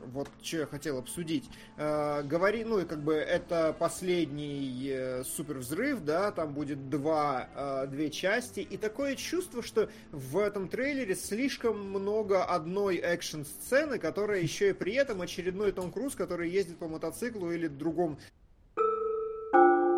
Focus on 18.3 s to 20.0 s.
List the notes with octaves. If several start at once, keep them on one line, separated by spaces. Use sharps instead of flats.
A4 A#4 E6
D4 F4 C5 G5 D6 E6